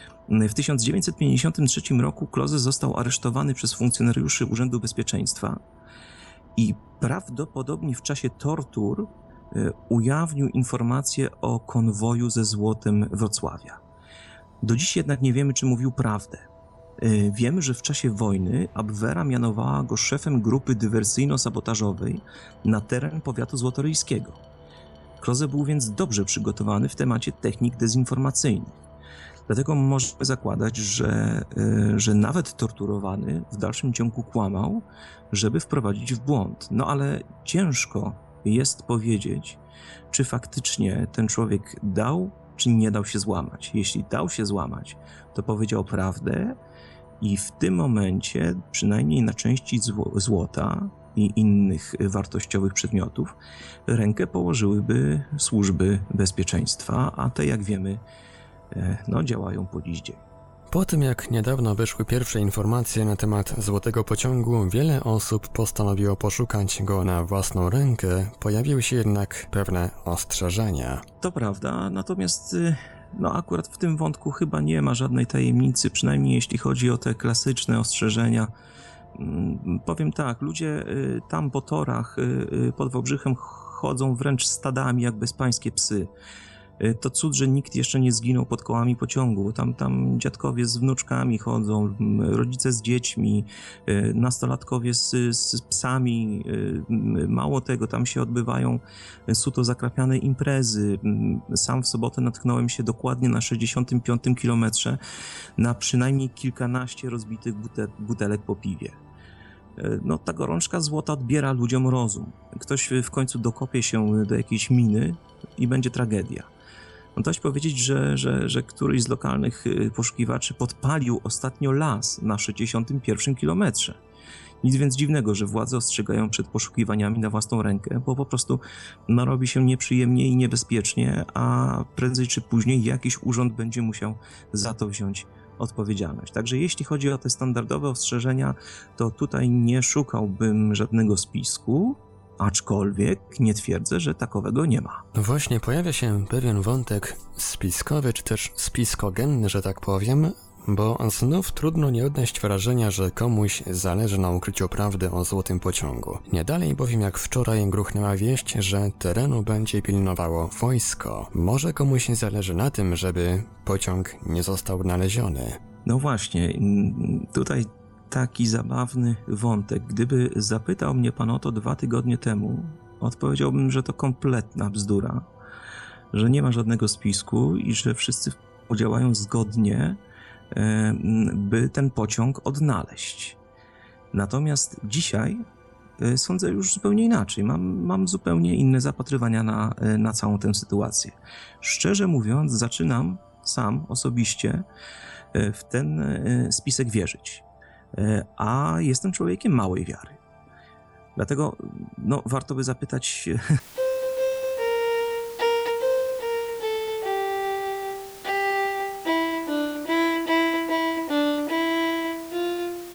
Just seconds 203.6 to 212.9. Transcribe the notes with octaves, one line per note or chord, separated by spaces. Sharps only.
C5
C5
A#4
A#4
C5
A#4
A4
G4
G4
E4
D4
E4
E4
E4
D4
E4
F4